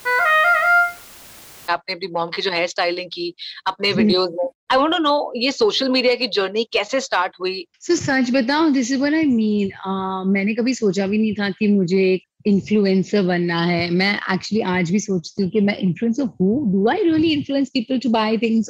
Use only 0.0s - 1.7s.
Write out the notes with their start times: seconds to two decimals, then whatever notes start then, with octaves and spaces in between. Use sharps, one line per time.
0.06 B4
0.20 F5
0.25 D#5
0.44 F5
0.55 D#5
0.63 F5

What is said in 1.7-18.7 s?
आपने अपनी मॉम की जो हेयर स्टाइलिंग की अपने वीडियोस में आई वांट टू नो ये सोशल मीडिया की जर्नी कैसे स्टार्ट हुई? So सच बताऊँ this is what I mean मैंने कभी सोचा भी नहीं था कि मुझे एक इन्फ्लुएंसर बनना है। मैं एक्चुअली आज भी सोचती हूँ कि मैं इन्फ्लुएंसर हूँ। Do I really influence people to buy things